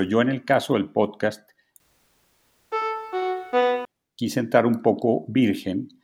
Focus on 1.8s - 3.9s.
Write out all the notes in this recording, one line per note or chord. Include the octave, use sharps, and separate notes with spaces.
A4
F#4
B3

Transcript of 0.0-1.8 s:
yo en el caso del podcast